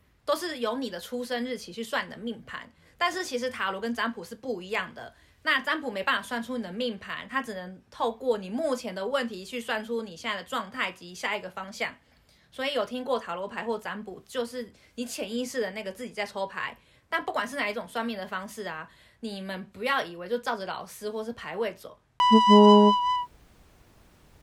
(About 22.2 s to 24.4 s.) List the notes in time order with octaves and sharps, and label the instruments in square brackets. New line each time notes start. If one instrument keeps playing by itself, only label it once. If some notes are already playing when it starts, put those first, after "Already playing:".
Already playing: [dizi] B5
[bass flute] A3
G#3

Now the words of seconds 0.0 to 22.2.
都是由你的出生日期去算你的命盘，但是其实塔罗跟占卜是不一样的。那占卜没办法算出你的命盘，它只能透过你目前的问题去算出你现在的状态及下一个方向。所以有听过塔罗牌或占卜，就是你潜意识的那个自己在抽牌。但不管是哪一种算命的方式啊，你们不要以为就照着老师或是牌位走，